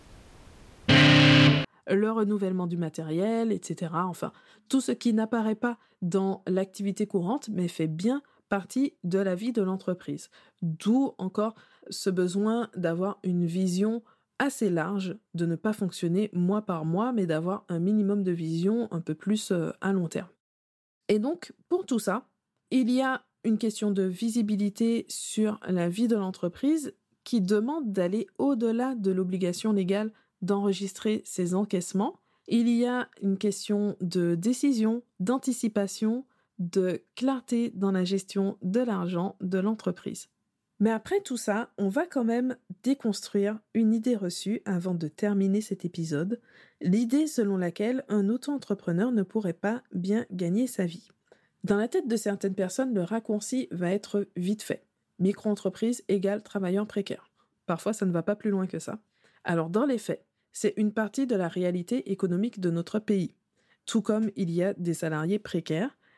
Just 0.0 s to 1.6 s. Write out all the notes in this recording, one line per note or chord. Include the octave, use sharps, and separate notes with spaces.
D3 C4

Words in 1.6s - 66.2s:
le renouvellement du matériel, etc. Enfin, tout ce qui n'apparaît pas dans l'activité courante, mais fait bien partie de la vie de l'entreprise. D'où encore ce besoin d'avoir une vision assez large, de ne pas fonctionner mois par mois, mais d'avoir un minimum de vision un peu plus euh, à long terme. Et donc, pour tout ça, il y a une question de visibilité sur la vie de l'entreprise qui demande d'aller au-delà de l'obligation légale d'enregistrer ses encaissements. Il y a une question de décision, d'anticipation, de clarté dans la gestion de l'argent de l'entreprise. Mais après tout ça, on va quand même déconstruire une idée reçue avant de terminer cet épisode, l'idée selon laquelle un auto-entrepreneur ne pourrait pas bien gagner sa vie. Dans la tête de certaines personnes, le raccourci va être vite fait. Micro-entreprise égale travailleur précaire. Parfois, ça ne va pas plus loin que ça. Alors, dans les faits, c'est une partie de la réalité économique de notre pays. Tout comme il y a des salariés précaires,